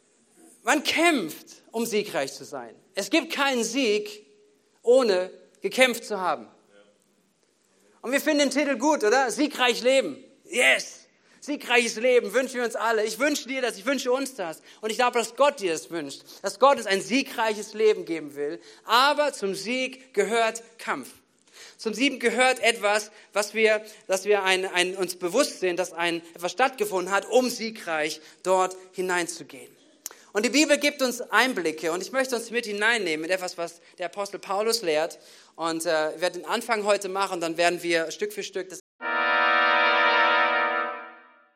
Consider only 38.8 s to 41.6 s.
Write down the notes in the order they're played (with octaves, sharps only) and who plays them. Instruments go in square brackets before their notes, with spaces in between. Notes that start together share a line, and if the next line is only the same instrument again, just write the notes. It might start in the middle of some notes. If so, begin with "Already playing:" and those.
[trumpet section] A#3 B3 D#4 E4 A#4 D5